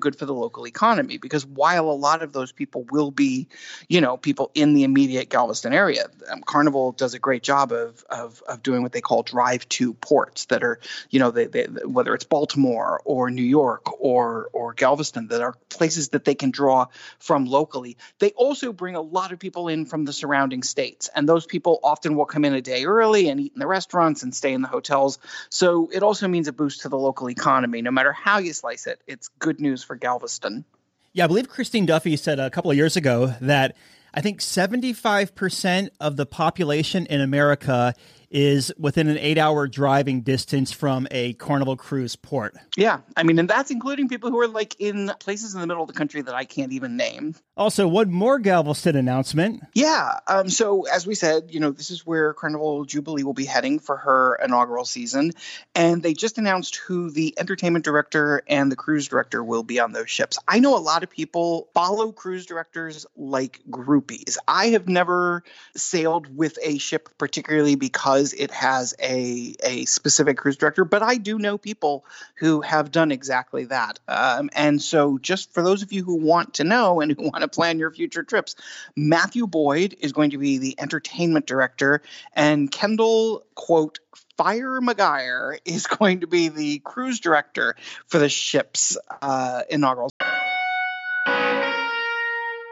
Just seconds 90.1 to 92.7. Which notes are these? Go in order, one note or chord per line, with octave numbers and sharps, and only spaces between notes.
F#5
C#4 B4
A#4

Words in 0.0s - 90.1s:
good for the local economy because while a lot of those people will be, you know, people in the immediate Galveston area, um, Carnival does a great job of, of, of doing what they call drive to ports that are, you know, they, they, whether it's Baltimore or New York or, or Galveston, that are places that they can draw from locally. They also bring a lot of people in from the surrounding states, and those people often will come in a day early and eat in the restaurants and stay in the hotels. So it also means a boost to the local economy. No matter how you slice it, it's good news for Galveston. Yeah, I believe Christine Duffy said a couple of years ago that I think 75% of the population in America is within an eight hour driving distance from a Carnival Cruise port. Yeah. I mean, and that's including people who are like in places in the middle of the country that I can't even name. Also, one more Galveston announcement. Yeah. Um, so, as we said, you know, this is where Carnival Jubilee will be heading for her inaugural season. And they just announced who the entertainment director and the cruise director will be on those ships. I know a lot of people follow cruise directors like groupies. I have never sailed with a ship particularly because because it has a a specific cruise director. But I do know people who have done exactly that. Um, and so, just for those of you who want to know and who want to plan your future trips, Matthew Boyd is going to be the entertainment director, and Kendall quote Fire McGuire is going to be the cruise director for the ship's uh, inaugural